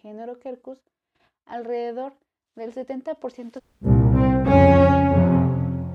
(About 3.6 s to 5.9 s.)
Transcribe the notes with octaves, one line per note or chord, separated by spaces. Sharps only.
C2 A#2
C4
F2 C#3 C#4
F2 C3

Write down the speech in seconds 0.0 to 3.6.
género Quercus, alrededor del 70%